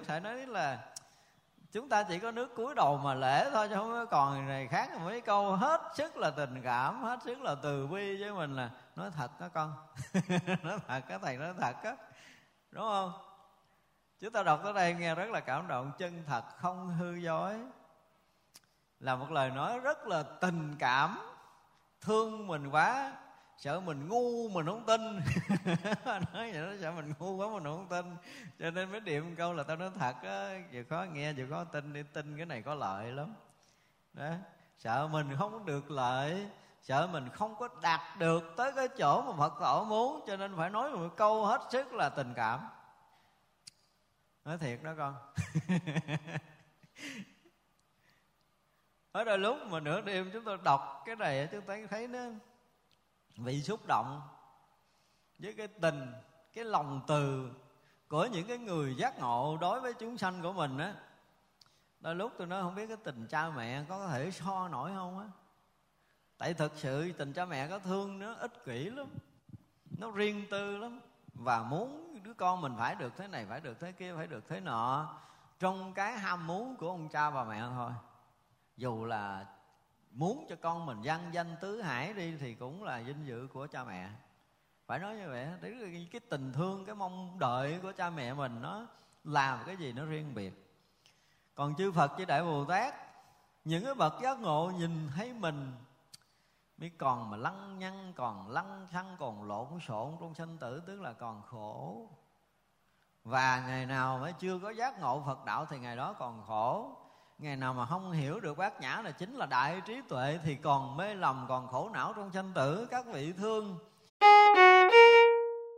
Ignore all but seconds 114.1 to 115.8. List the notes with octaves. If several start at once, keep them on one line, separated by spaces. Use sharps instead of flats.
G#4
F#4
A#4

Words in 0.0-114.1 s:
thể nói là chúng ta chỉ có nước cúi đầu mà lễ thôi, chứ không có còn này khác mấy câu. Hết sức là tình cảm, hết sức là từ bi với mình là nói thật đó con. Nói thật cái thầy, nói thật á. Đúng không? Chúng ta đọc tới đây nghe rất là cảm động. Chân thật không hư dối. Là một lời nói rất là tình cảm. Thương mình quá sợ mình ngu mình không tin. Nói vậy đó, sợ mình ngu quá mình không tin. Cho nên mới điểm câu là tao nói thật á, vừa khó nghe vừa khó tin đi, tin cái này có lợi lắm. Đó, sợ mình không được lợi, sợ mình không có đạt được tới cái chỗ mà phật tổ muốn, cho nên phải nói một câu hết sức là tình cảm. Nói thiệt đó con. Ở đây lúc mà nửa đêm chúng tôi đọc cái này chúng ta thấy nó vị xúc động với cái tình, cái lòng từ của những cái người giác ngộ đối với chúng sanh của mình á. Đôi lúc tôi nói không biết cái tình cha mẹ có thể so nổi không á. Tại thực sự tình cha mẹ có thương nó ích kỷ lắm, nó riêng tư lắm. Và muốn đứa con mình phải được thế này, phải được thế kia, phải được thế nọ, trong cái ham muốn của ông cha và mẹ thôi. Dù là muốn cho con mình văn danh tứ hải đi thì cũng là vinh dự của cha mẹ. Phải nói như vậy đấy cái tình thương, cái mong đợi của cha mẹ mình nó làm cái gì nó riêng biệt. Còn chư phật, chư đại bồ tát, những cái bậc giác ngộ nhìn thấy mình mới còn mà lăng nhăng, còn lăng xăng còn lộn xộn trong sinh tử, tức là còn khổ. Và ngày nào mới chưa có giác ngộ phật đạo thì ngày đó còn khổ ngày nào mà không hiểu được bát nhã là chính là đại trí tuệ thì còn mê lầm, còn khổ não trong sanh tử, các vị thương.